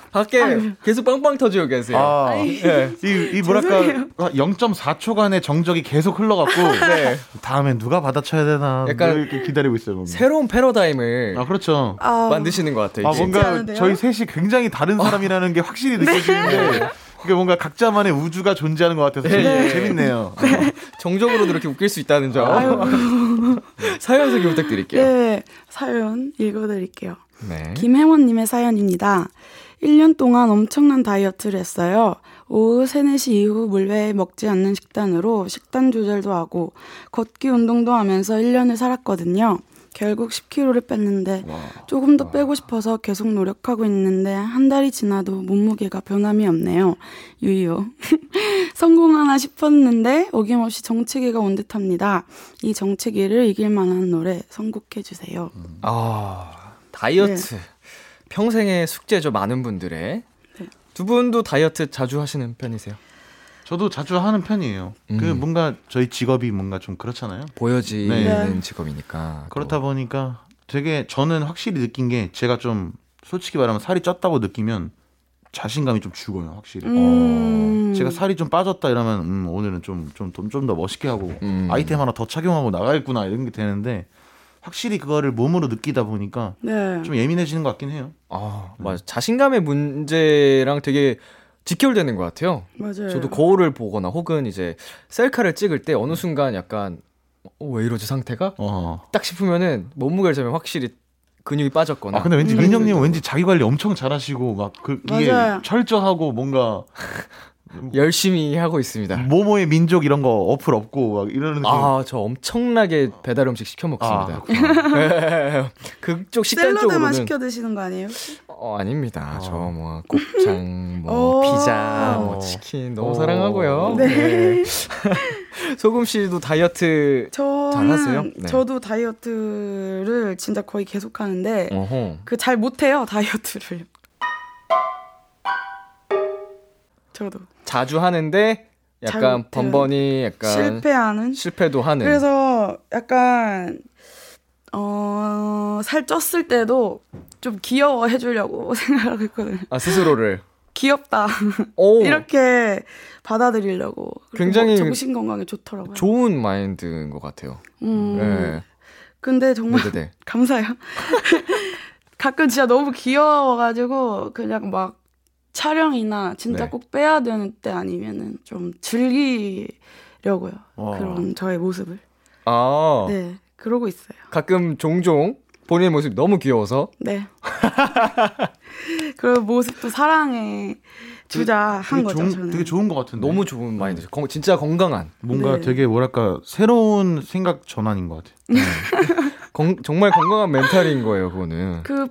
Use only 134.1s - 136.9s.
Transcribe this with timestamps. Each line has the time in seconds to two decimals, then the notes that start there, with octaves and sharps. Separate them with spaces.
134.22 B5 D#6 A#6
134.70 E5 F#5 C6 D6
135.45 G5 B5 C#6 F#6 G6
136.11 G4 G#4 D#5 G#5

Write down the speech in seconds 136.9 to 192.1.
저도 자주 하는데 잘 약간 못해요. 번번이 약간 실패하는. 실패도 하는. 그래서 약간 어, 살 쪘을 때도 좀 귀여워 해주려고 생각하고 있거든요. 아 스스로를 귀엽다. 오 이렇게 받아들이려고. 굉장히 뭐 정신 건강에 좋더라고요. 좋은 마인드인 것 같아요. 음. 네. 근데 정말 네네네. 감사해요. 가끔 진짜 너무 귀여워가지고 그냥 막 촬영이나 진짜 네. 꼭 빼야 되는 때 아니면은 좀 즐기려고요. 와. 그런 저의 모습을. 아 네, 그러고 있어요. 가끔 종종 본인의 모습이 너무 귀여워서 네. 그런 모습도 사랑해 주자 한 되게 거죠. 좋은, 저는. 되게 좋은 것 같은데. 너무 좋은 마인드. 건- 진짜 건강한. 뭔가 네. 되게 뭐랄까 새로운 생각 전환인 것 같아요. 건, 정말 건강한 멘탈인 거예요, 그거는. 그